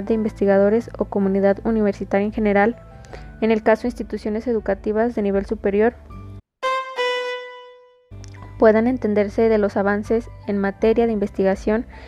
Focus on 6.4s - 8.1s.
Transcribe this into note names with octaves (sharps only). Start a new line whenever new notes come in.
C5
B4